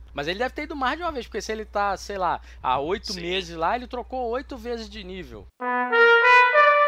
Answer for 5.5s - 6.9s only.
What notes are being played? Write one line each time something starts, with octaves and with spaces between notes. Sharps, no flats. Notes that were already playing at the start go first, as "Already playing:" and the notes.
B3
A#4
B4
D5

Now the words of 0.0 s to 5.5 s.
Mas ele deve ter ido mais de uma vez, porque se ele tá, sei lá, há oito meses lá, ele trocou oito vezes de nível.